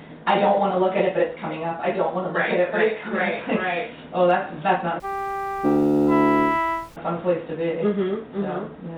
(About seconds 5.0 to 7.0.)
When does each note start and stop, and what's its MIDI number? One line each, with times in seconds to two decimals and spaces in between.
5.04 5.81 67
5.64 6.51 38
6.09 6.83 64